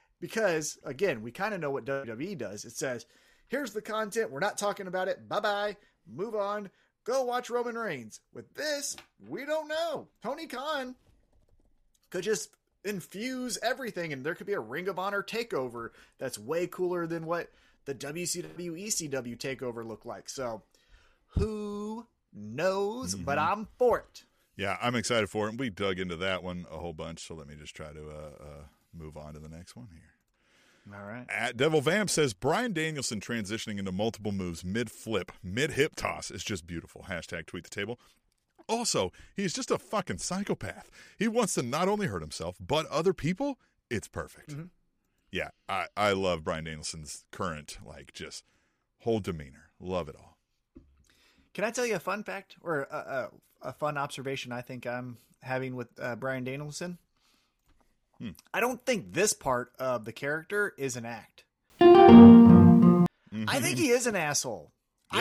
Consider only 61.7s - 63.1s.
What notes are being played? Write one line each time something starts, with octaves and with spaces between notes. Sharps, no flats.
F4
G4
G2 F3 A#3 A#4
G2 F3
F3